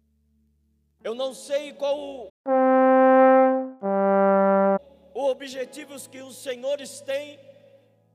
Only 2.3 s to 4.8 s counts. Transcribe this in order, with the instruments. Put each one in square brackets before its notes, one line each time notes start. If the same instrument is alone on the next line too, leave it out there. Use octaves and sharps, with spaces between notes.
[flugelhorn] C4
G3